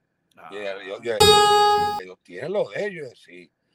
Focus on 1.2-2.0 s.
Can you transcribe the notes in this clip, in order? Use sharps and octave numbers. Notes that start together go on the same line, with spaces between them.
G#4